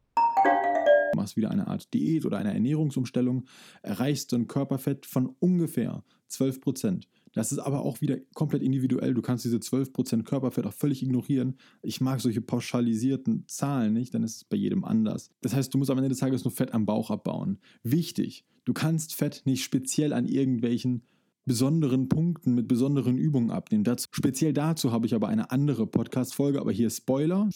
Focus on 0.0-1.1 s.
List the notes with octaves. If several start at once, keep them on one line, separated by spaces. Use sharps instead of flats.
A#5
G5
D4 G4 C#5 F5
F5
E5
D5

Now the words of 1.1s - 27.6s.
machst wieder eine Art Diät oder eine Ernährungsumstellung, erreichst so ein Körperfett von ungefähr 12 Prozent. Das ist aber auch wieder komplett individuell. Du kannst diese 12% Körperfett auch völlig ignorieren. Ich mag solche pauschalisierten Zahlen nicht, dann ist es bei jedem anders. Das heißt, du musst am Ende des Tages nur Fett am Bauch abbauen. Wichtig, du kannst Fett nicht speziell an irgendwelchen besonderen Punkten mit besonderen Übungen abnehmen. Das, speziell dazu habe ich aber eine andere Podcast-Folge, aber hier Spoiler.